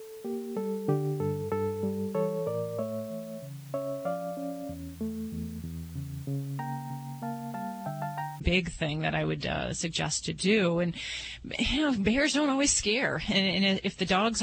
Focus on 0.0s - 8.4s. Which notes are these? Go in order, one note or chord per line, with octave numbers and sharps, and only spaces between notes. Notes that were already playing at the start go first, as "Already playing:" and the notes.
Already playing: A4
A#3 G4
G3 A4
D3 G4
G2 A4
G2 A4
G3
E3 A4 C#5
A2 A#4 D5
A3 C#5 E5
E3
C#3
C#4 C#5 E5
F3 D5 F5
C#4
E2
A3
E2
E2
C#3
C#3
A#3 G5 A#5
C#3
A#3 F5 A5
G3 F5 A5
D3 E5 G5
F5 A5
G5 A#5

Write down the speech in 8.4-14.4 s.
big thing that I would uh, suggest to do. And you know, bears don't always scare, and, and if the dogs